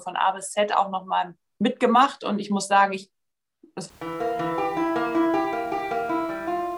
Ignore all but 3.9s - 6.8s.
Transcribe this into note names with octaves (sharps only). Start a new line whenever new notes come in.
E3
A#3
E3
G4
E4
A#3
E4
G4
A#3
G4
A#3
E4
G3
F4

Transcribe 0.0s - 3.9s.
von A bis Z auch nochmal mitgemacht. Und ich muss sagen, ich es